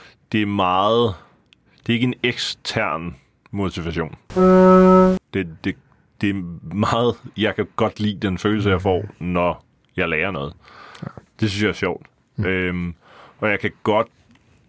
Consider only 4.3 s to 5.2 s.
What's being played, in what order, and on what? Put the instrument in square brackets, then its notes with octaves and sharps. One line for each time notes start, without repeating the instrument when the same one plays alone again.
[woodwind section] F#3